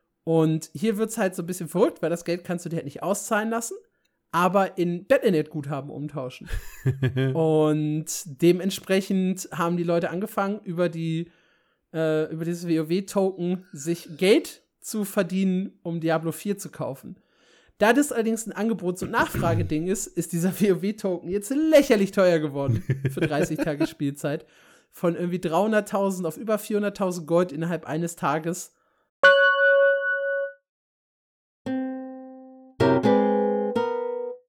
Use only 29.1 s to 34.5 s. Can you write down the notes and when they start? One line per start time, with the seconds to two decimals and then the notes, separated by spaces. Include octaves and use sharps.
29.23 C#5 F#6
31.66 C4
32.80 F#2 C3 E4 G4 A#4
33.03 G#3 C4 G#4 B4 D5
33.75 B3 A#4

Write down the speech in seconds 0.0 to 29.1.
Und hier wird's halt so ein bisschen verrückt, weil das Geld kannst du dir halt nicht auszahlen lassen aber in Battle.net-Guthaben umtauschen. und dementsprechend haben die Leute angefangen, über die äh, über dieses WoW-Token sich Geld zu verdienen, um Diablo 4 zu kaufen. Da das allerdings ein Angebots- und Nachfrageding ist, ist dieser WoW-Token jetzt lächerlich teuer geworden für 30 Tage Spielzeit. Von irgendwie 300.000 auf über 400.000 Gold innerhalb eines Tages.